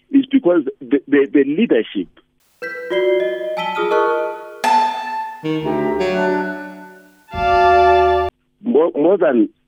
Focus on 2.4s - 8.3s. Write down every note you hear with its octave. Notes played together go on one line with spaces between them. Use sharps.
B4 G6 B6
F4 F#4 D5 C7 G7
D#5
G#5 A5 E6 B6 D#7 G7
F4 G#4 D#6 F6 D#7
A#4 D#5 A5 C#6 F6 F#6
A5
D#3
D2 G4 E5 A#5
F#3 F5
D4 E5 F#6
D#2 B3 F#4 D5 F5 A5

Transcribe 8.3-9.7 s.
more, more than